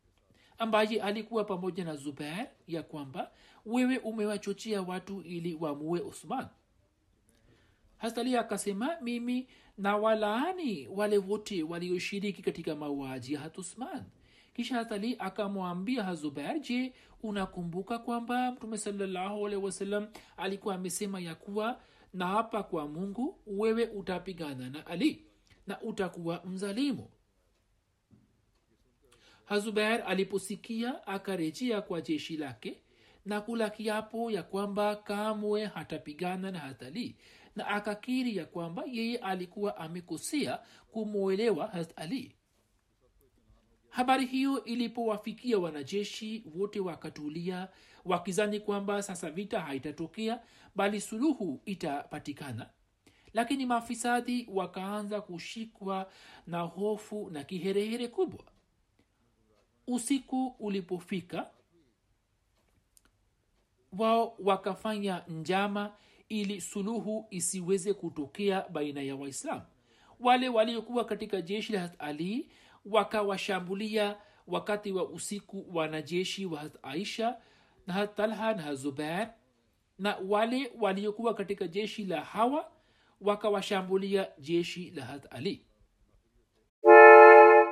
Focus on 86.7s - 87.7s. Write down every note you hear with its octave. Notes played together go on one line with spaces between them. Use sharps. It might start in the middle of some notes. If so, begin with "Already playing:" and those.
F4 A4 D5 G#5